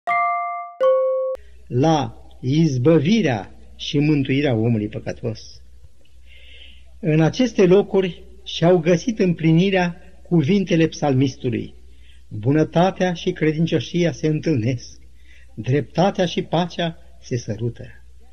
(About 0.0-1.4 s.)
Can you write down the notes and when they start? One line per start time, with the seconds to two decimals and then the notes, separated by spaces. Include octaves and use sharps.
0.07 F5 D6 C7
0.81 C5 C#6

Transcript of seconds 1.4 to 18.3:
la izbăvirea și mântuirea omului păcătos. În aceste locuri și-au găsit împlinirea cuvintele psalmistului. Bunătatea și credincioșia se întâlnesc, dreptatea și pacea se sărută.